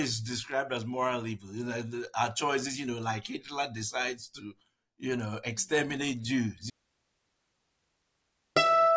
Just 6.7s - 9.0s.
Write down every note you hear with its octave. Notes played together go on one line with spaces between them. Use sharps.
E5